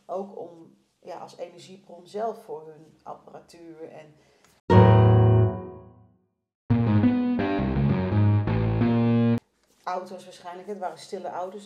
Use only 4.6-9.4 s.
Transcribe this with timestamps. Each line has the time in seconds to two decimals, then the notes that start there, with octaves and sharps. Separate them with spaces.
4.70 E2 A2 F#3 A#4
6.70 A#2
6.87 G#2
7.03 B3
7.39 G2
7.59 C2
7.75 C#2
7.89 F#2
8.12 G#2
8.47 A1
8.81 A#2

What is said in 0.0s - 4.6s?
Ook om, ja, als energiebron zelf voor hun apparatuur en